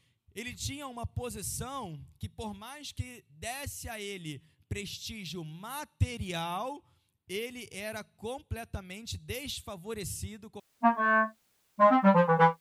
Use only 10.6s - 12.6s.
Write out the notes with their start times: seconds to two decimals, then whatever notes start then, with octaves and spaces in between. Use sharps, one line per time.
10.83 A#3
10.96 A3
11.80 G#3
11.91 C4
12.04 G3
12.15 F3
12.28 E3
12.39 E3